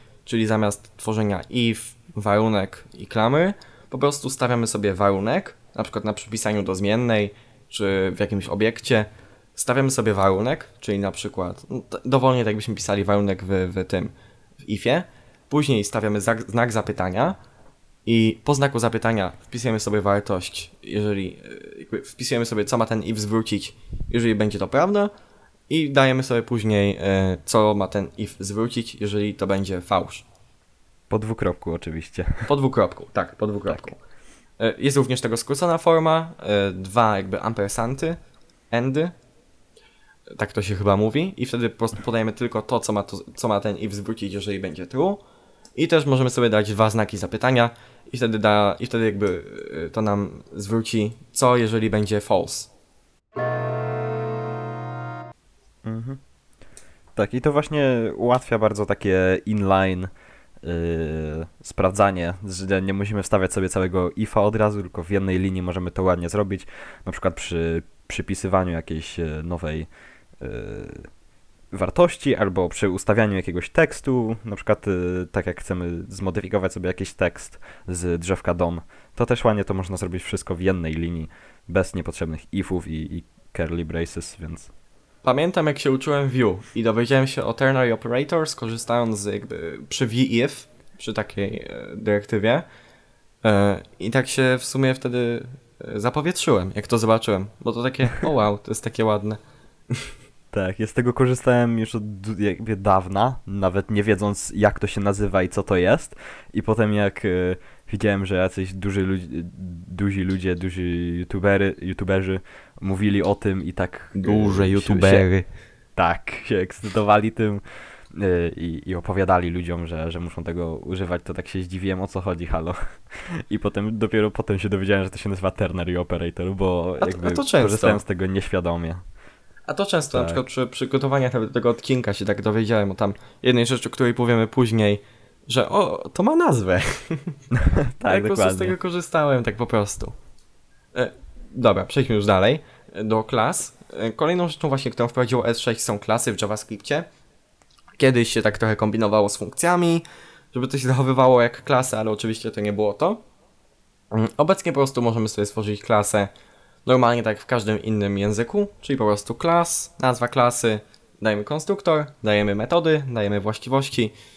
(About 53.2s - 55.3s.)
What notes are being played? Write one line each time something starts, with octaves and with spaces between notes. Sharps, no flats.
B2 F#3 A3 B3 D#4 F4 G4 D#5